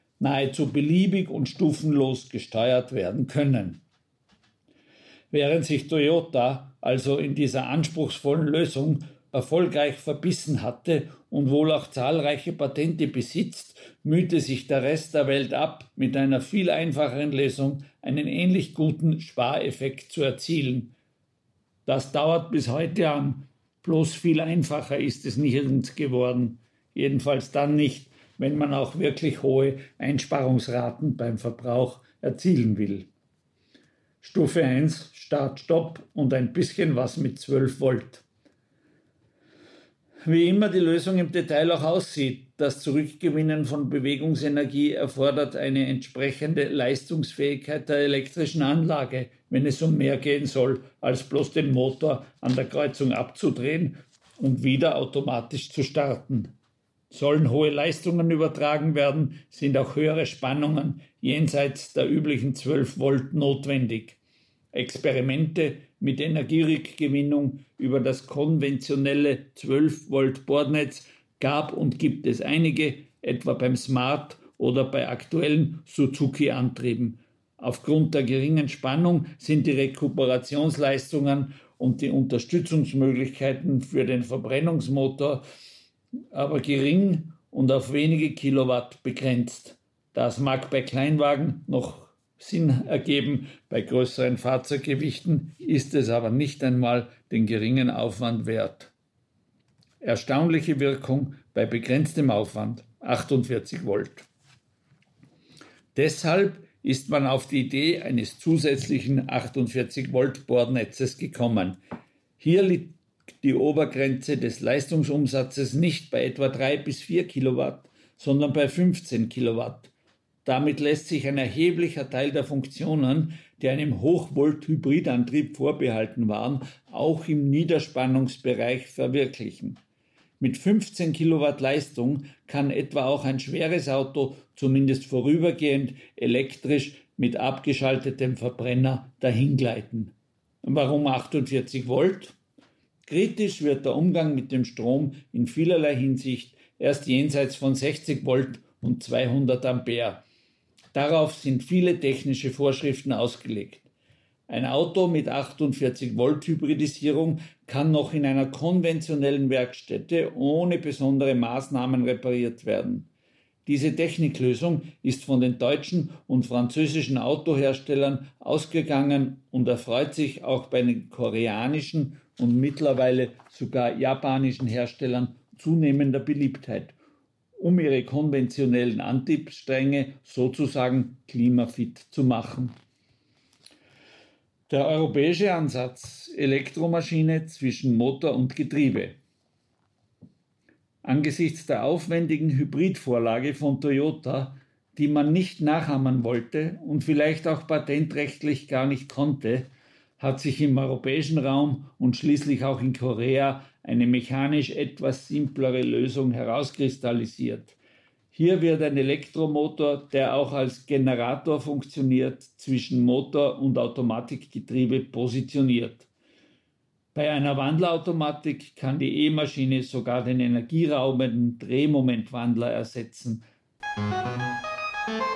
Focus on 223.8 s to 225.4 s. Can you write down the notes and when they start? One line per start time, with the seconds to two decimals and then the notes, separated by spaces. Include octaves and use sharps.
223.83 G#5
223.97 G#2
224.11 F#4
224.25 B2
224.40 G#5
224.64 D#5
224.78 D#6
224.94 G#5
225.08 A3
225.20 C5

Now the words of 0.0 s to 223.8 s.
nahezu beliebig und stufenlos gesteuert werden können. Während sich Toyota also in dieser anspruchsvollen Lösung erfolgreich verbissen hatte und wohl auch zahlreiche Patente besitzt, mühte sich der Rest der Welt ab, mit einer viel einfacheren Lösung einen ähnlich guten Spareffekt zu erzielen. Das dauert bis heute an, Bloß viel einfacher ist es nirgends geworden. Jedenfalls dann nicht, wenn man auch wirklich hohe Einsparungsraten beim Verbrauch erzielen will. Stufe 1 Start, Stopp und ein bisschen was mit 12 Volt. Wie immer die Lösung im Detail auch aussieht, das Zurückgewinnen von Bewegungsenergie erfordert eine entsprechende Leistungsfähigkeit der elektrischen Anlage, wenn es um mehr gehen soll, als bloß den Motor an der Kreuzung abzudrehen und wieder automatisch zu starten. Sollen hohe Leistungen übertragen werden, sind auch höhere Spannungen jenseits der üblichen 12 Volt notwendig. Experimente mit Energierückgewinnung über das konventionelle 12 Volt Bordnetz gab und gibt es einige, etwa beim Smart oder bei aktuellen Suzuki-Antrieben. Aufgrund der geringen Spannung sind die Rekuperationsleistungen und die Unterstützungsmöglichkeiten für den Verbrennungsmotor aber gering und auf wenige Kilowatt begrenzt. Das mag bei Kleinwagen noch Sinn ergeben, bei größeren Fahrzeuggewichten ist es aber nicht einmal den geringen Aufwand wert. Erstaunliche Wirkung bei begrenztem Aufwand 48 Volt. Deshalb ist man auf die Idee eines zusätzlichen 48 Volt Bohrnetzes gekommen. Hier liegt die Obergrenze des Leistungsumsatzes nicht bei etwa 3 bis 4 Kilowatt, sondern bei 15 Kilowatt. Damit lässt sich ein erheblicher Teil der Funktionen, die einem Hochvolt-Hybridantrieb vorbehalten waren, auch im Niederspannungsbereich verwirklichen. Mit 15 Kilowatt Leistung kann etwa auch ein schweres Auto zumindest vorübergehend elektrisch mit abgeschaltetem Verbrenner dahingleiten. Warum 48 Volt? Kritisch wird der Umgang mit dem Strom in vielerlei Hinsicht erst jenseits von 60 Volt und 200 Ampere. Darauf sind viele technische Vorschriften ausgelegt. Ein Auto mit 48 Volt Hybridisierung kann noch in einer konventionellen Werkstätte ohne besondere Maßnahmen repariert werden. Diese Techniklösung ist von den deutschen und französischen Autoherstellern ausgegangen und erfreut sich auch bei den koreanischen und mittlerweile sogar japanischen Herstellern zunehmender Beliebtheit, um ihre konventionellen Antriebsstränge sozusagen klimafit zu machen. Der europäische Ansatz Elektromaschine zwischen Motor und Getriebe. Angesichts der aufwendigen Hybridvorlage von Toyota, die man nicht nachahmen wollte und vielleicht auch patentrechtlich gar nicht konnte, hat sich im europäischen Raum und schließlich auch in Korea eine mechanisch etwas simplere Lösung herauskristallisiert, hier wird ein Elektromotor, der auch als Generator funktioniert, zwischen Motor und Automatikgetriebe positioniert. Bei einer Wandlerautomatik kann die E-Maschine sogar den energieraubenden Drehmomentwandler ersetzen.